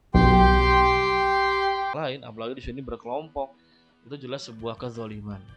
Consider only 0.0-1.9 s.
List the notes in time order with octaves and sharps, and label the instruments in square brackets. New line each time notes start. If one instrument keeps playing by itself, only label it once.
[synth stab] B1 [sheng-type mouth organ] G4 G5 C6